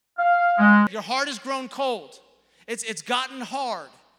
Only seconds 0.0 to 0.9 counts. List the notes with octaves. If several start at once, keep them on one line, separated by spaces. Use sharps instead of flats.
F5
G#3